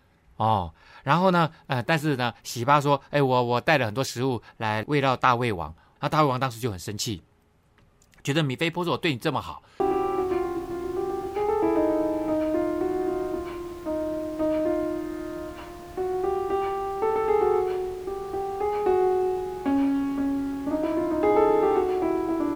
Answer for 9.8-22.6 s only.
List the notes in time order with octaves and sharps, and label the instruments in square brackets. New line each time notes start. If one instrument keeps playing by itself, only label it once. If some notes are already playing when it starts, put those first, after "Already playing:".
Already playing: [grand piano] C#4 E4 F#4 G4
G4
F#4
F4
F#4
F4
F4
F#4
G4
G4
G4
G#4
A4
E4
D#4
D#4
F4
F#4
F4
F4
D#4
D#4
F4
F#4
G4
G4
A4
A4
G#4
F#4
G4
G4
G#4
F#4
C#4
C#4
D4
D#4
E4
F4
D#4
G#4
A4
G4
F#4
E4
E4
D4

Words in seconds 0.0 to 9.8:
哦，然后呢，呃，但是呢，喜巴说，哎，我我带了很多食物来喂到大卫王。那大卫王当时就很生气，觉得米非波设我对你这么好，